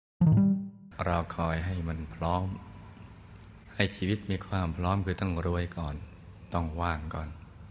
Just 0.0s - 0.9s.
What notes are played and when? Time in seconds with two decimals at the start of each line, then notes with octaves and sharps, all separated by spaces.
0.21 F3
0.26 D#3
0.32 A2
0.37 G3